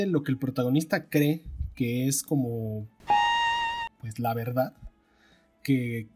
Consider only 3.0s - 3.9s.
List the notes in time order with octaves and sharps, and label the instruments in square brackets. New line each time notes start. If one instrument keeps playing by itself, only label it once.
[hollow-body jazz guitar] G#5 [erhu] A#5